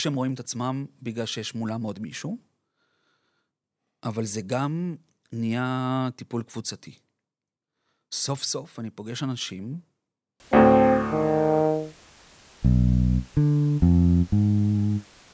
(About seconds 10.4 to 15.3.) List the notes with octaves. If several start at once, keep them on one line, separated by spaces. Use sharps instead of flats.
D2 A2 C4
D#3
B1
D3
F2
G#2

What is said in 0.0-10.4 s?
שהם רואים את עצמם בגלל שיש מולם עוד מישהו, אבל זה גם נהיה טיפול קבוצתי. סוף סוף אני פוגש אנשים